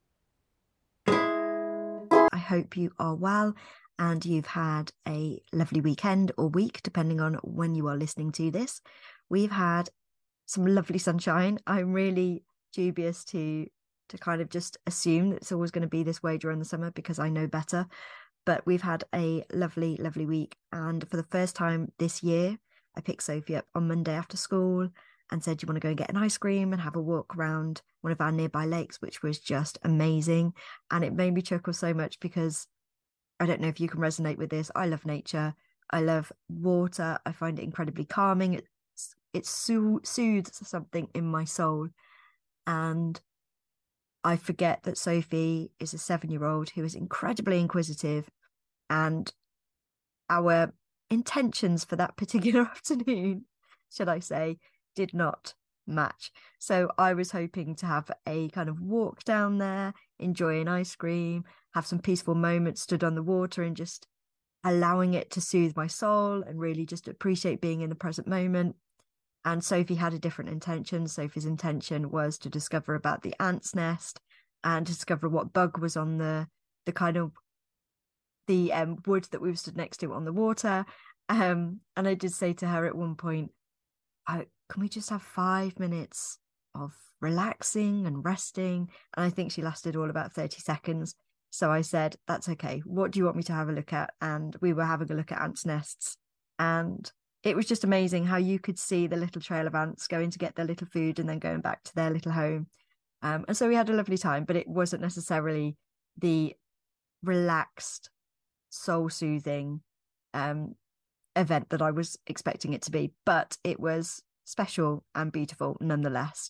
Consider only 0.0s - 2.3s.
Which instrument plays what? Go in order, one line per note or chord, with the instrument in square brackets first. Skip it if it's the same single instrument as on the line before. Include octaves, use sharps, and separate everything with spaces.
[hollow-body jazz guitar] G#3 E4
[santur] E4 G#4 C6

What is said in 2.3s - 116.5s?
I hope you are well and you've had a lovely weekend or week, depending on when you are listening to this. We've had some lovely sunshine. I'm really dubious to to kind of just assume that it's always going to be this way during the summer because I know better. But we've had a lovely, lovely week. And for the first time this year, I picked Sophie up on Monday after school and said, Do you want to go and get an ice cream and have a walk around one of our nearby lakes, which was just amazing. And it made me chuckle so much because I don't know if you can resonate with this. I love nature. I love water. I find it incredibly calming. It so- soothes something in my soul. And I forget that Sophie is a seven year old who is incredibly inquisitive and our intentions for that particular afternoon, should I say, did not match. So I was hoping to have a kind of walk down there, enjoy an ice cream, have some peaceful moments stood on the water and just allowing it to soothe my soul and really just appreciate being in the present moment. And Sophie had a different intention. Sophie's intention was to discover about the ant's nest and discover what bug was on the the kind of the um, wood that we stood next to on the water. Um, and I did say to her at one point, I, can we just have five minutes of relaxing and resting? And I think she lasted all about 30 seconds. So I said, that's okay. What do you want me to have a look at? And we were having a look at ants' nests. And it was just amazing how you could see the little trail of ants going to get their little food and then going back to their little home. Um, and so we had a lovely time, but it wasn't necessarily the relaxed soul soothing um, event that I was expecting it to be, but it was special and beautiful nonetheless,